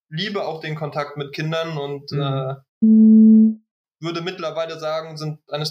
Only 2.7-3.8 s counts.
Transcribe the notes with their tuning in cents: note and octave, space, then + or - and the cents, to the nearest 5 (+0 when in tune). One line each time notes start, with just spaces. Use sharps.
A3 -5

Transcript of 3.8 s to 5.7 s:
würde mittlerweile sagen, sind eines